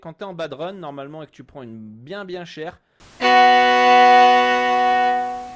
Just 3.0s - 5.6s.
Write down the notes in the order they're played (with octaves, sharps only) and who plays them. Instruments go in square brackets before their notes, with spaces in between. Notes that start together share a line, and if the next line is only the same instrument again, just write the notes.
[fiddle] B3 F#4